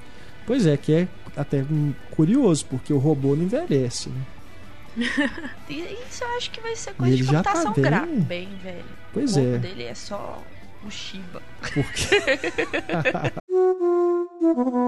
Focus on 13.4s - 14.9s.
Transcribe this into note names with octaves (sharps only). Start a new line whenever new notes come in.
F#4
F4
E4
B3
C4
B3